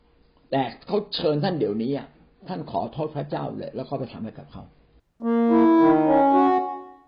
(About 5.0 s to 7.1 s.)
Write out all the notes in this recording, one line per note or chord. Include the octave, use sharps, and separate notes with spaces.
A#3
E4
D#3
C#4
F#4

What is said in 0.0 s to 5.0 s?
แต่เขาเชิญท่านเดี๋ยวนี้อะท่านขอโทษพระเจ้าเลย แล้วก็ไปทำให้กับเขา